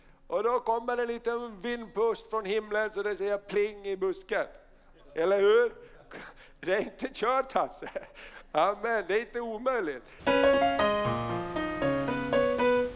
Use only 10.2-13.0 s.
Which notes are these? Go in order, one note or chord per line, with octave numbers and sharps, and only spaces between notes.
C#4 B4
C#5
C#4
F5
G#3 D#5
A#2
F3
D#4
C#3 C#5
B3 B4
B3 C#5
B3 B4